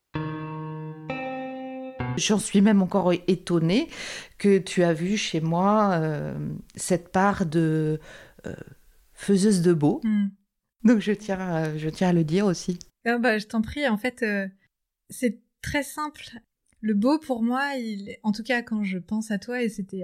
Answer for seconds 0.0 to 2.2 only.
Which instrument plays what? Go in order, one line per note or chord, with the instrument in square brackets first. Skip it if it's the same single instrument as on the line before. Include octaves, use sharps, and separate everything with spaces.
[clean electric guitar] D#3
C4
B2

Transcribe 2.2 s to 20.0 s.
J'en suis même encore étonnée que tu as vu chez moi euh, cette part de euh, faiseuse de beau. Hmm. Donc je tiens, à, je tiens à le dire aussi. Ah bah, je t'en prie, en fait, euh, c'est très simple. Le beau pour moi, il, en tout cas quand je pense à toi, et c'était